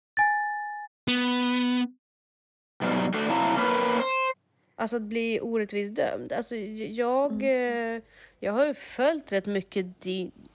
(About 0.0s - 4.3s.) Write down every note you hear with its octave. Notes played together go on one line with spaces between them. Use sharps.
G#5 A6
B3
G#2 B2 F#3 G3
D3 A3 F#4
C3 F#3 E4 F5 A5 A#5
A#3 C#4 A#4 B4
C5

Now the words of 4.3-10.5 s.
Alltså att bli orättvist dömd. Alltså jag, mm. Eh, jag har ju följt rätt mycket din